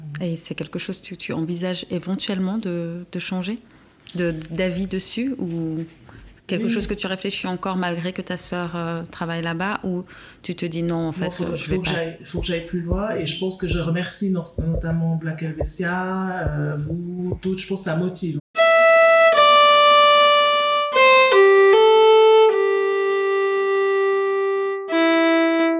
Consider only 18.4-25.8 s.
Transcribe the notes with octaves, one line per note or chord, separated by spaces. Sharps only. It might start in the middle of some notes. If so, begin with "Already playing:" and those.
E5
D5
C5
G4
A4
G4
E4